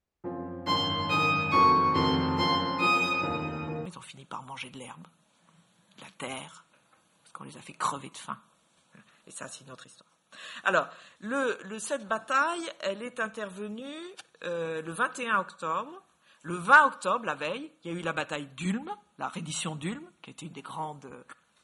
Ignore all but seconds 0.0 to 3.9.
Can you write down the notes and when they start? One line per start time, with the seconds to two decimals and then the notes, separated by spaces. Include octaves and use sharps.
0.24 F#2 F3 C4 F4
0.66 G#1 F#2 D#3 C6
1.09 G#1 F#2 D#3 D#6
1.52 F1 F2 D#3 F#3 C4 C#6
1.95 F1 F2 D#3 F#3 C4 C6
2.38 F#1 F#2 F3 C4 F4 C6
2.80 F#1 F#2 F3 C4 F4 D#6
3.23 F1 D#2 D#3 A#3
3.67 D#3 A#3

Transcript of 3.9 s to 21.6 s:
ils ont fini par manger de l'herbe, de la terre, parce qu'on les a fait crever de faim. Et ça, c'est une autre histoire. Alors, cette bataille, elle est intervenue euh, le 21 octobre. Le 20 octobre, la veille, il y a eu la bataille d'Ulm, la reddition d'Ulm, qui était une des grandes,